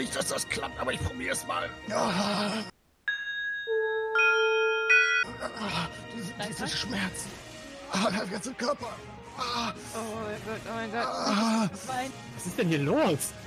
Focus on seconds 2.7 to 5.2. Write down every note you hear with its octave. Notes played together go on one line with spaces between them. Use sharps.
G#6
A4
F6 D#7
F#6 B6 D#7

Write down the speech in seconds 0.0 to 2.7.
nicht, dass das klappt, aber ich probiere es mal. Ah,